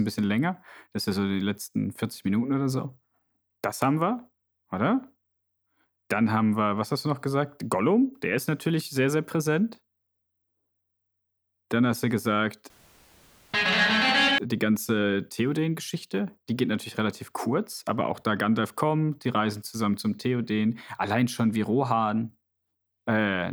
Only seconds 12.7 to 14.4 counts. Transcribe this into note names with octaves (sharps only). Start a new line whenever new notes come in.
G#3
F#3
A3
G#3
A3
C4
C#4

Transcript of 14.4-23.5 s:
die ganze Theoden-Geschichte, die geht natürlich relativ kurz, aber auch da Gandalf kommt, die reisen zusammen zum Theoden. Allein schon wie Rohan, äh,